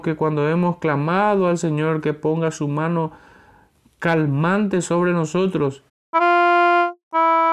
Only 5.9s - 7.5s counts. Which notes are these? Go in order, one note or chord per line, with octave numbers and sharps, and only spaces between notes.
E4
F4
E4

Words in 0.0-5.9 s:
que cuando hemos clamado al Señor que ponga su mano calmante sobre nosotros